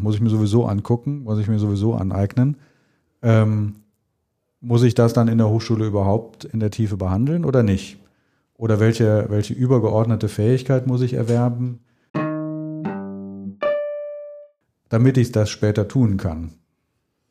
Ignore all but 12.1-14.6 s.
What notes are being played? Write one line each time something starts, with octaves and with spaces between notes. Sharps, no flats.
D#3
G2
D5